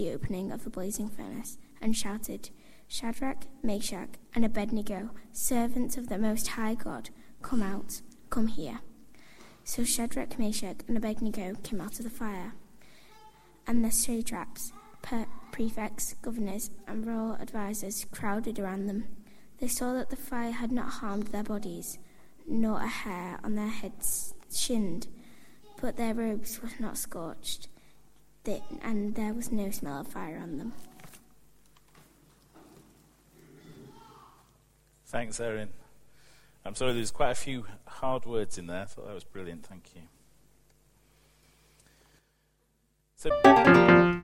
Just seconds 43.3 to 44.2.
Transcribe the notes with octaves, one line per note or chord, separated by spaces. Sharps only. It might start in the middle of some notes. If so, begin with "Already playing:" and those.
Already playing: D5
A3 C#4 G4
A#3
F3 C#4
G3 A#3
F3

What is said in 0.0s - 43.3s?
the opening of the blazing furnace and shouted, Shadrach, Meshach, and Abednego, servants of the Most High God, come out, come here. So Shadrach, Meshach, and Abednego came out of the fire. and the satraps, prefects, governors, and royal advisers crowded around them. They saw that the fire had not harmed their bodies, nor a hair on their heads shinned, but their robes were not scorched, and there was no smell of fire on them. Thanks, Erin. I'm sorry, there's quite a few hard words in there. I thought that was brilliant. Thank you. So